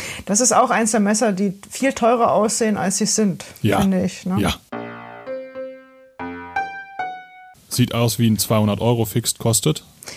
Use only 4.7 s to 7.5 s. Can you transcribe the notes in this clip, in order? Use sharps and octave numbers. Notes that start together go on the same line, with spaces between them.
A#1
C4
C4
F2
G5
F#5